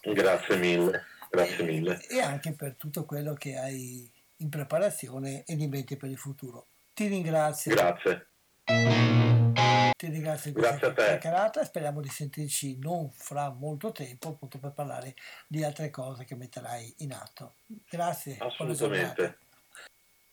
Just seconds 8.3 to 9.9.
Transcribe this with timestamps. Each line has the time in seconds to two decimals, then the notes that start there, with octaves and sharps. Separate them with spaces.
8.69 A#2 E5
8.87 B2 D#4
9.07 A#2
9.58 B2 C5 D#5 G#5